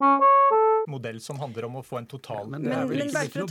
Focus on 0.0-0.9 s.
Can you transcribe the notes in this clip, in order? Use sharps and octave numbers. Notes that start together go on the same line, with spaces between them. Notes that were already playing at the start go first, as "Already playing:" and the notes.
C#4
C#5
A4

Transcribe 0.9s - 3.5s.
mm. modell som handler om å få en total Men det er vel ikke, ikke noe